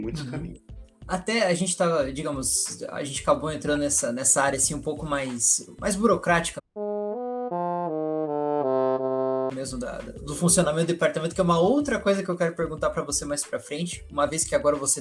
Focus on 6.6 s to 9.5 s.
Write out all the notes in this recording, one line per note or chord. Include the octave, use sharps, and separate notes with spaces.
G#3
B3
F3
D#3
D3
C3
C3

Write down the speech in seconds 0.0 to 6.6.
muitos uhum. caminhos. Até a gente estava, digamos, a gente acabou entrando nessa, nessa área assim um pouco mais, mais burocrática